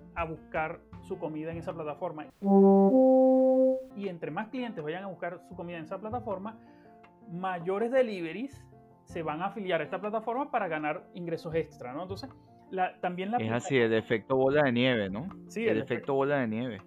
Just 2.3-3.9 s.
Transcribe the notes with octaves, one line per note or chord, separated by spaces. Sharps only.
G3
C4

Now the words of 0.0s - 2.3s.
a buscar su comida en esa plataforma.